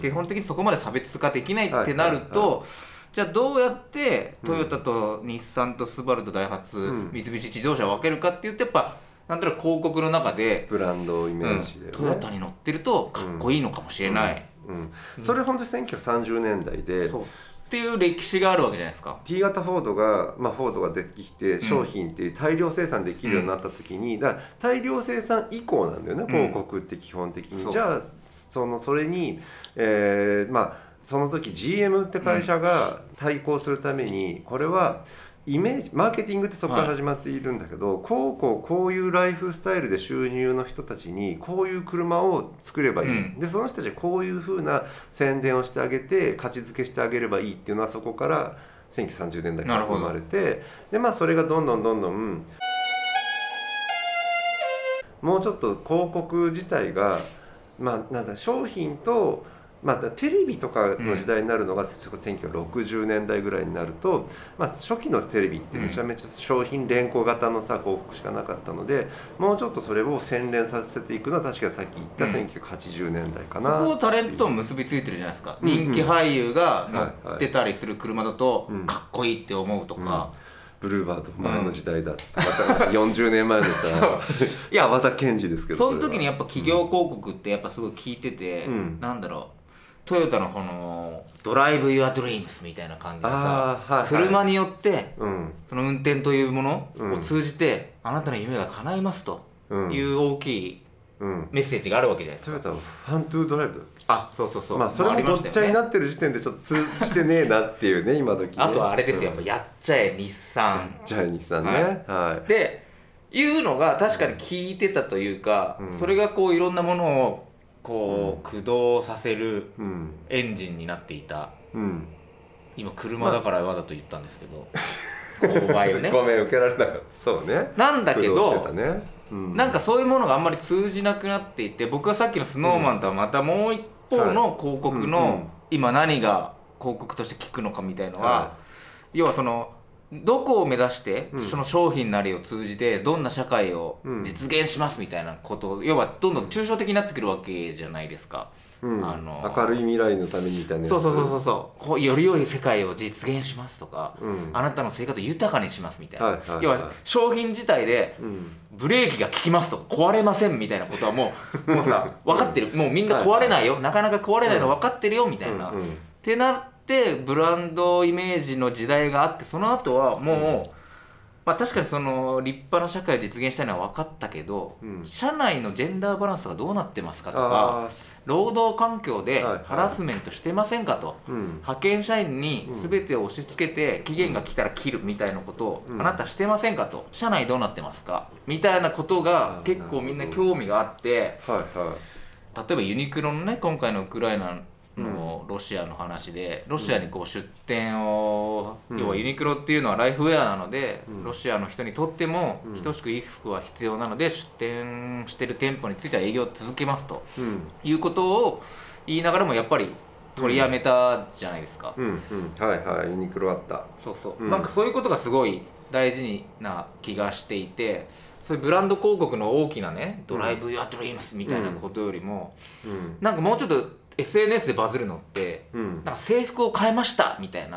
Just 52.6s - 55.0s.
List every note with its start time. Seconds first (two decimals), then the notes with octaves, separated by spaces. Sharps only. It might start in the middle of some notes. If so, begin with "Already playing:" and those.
Already playing: F#5
53.15 G#5
53.53 G#5
53.89 F5
54.63 C5